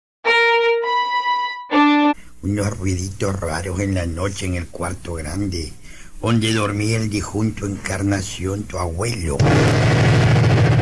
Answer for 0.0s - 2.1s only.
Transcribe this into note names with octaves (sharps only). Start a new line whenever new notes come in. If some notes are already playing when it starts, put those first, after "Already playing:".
A#4
B5
D4